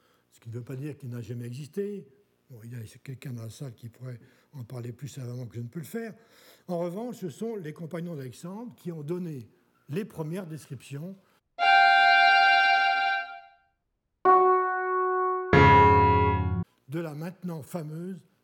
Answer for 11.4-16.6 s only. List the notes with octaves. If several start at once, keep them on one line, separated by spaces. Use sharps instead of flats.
F5 G5
F#4
F2 G#2 C#3 F3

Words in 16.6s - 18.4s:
de la maintenant fameuse